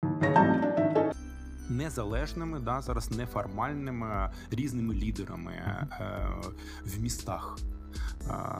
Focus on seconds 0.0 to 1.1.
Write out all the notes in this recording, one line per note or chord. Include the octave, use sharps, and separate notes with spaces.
D#2
D#2 C#3 C#5 A#6
A1 F#3 G3 C4 A5 G6
D4
D#3 E5
C#4 D#4 A4 D#5 G#5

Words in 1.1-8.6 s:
незалежними, да, зараз неформальними різними лідерами е, в містах.